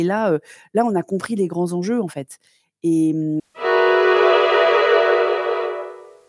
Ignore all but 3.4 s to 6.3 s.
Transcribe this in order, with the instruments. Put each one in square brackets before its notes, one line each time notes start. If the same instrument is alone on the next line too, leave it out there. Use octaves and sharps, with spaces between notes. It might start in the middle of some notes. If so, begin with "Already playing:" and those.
[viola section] F#4 G#4 A#4 B4 D5 E5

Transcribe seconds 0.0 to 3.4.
Et là, euh, là, on a compris les grands enjeux en fait. Et,